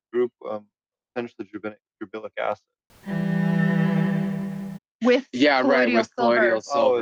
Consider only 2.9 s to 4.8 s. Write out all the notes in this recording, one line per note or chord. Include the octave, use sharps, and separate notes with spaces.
E3 G3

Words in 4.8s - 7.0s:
with Yeah, right, colloidal with silver. colloidal Oh, silver.